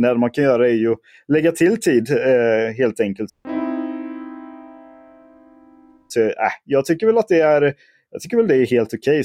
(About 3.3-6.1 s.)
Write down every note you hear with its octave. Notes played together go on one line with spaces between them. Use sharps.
C4 D#4 E4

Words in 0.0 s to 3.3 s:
Det man kan göra är ju att lägga till tid eh, helt enkelt.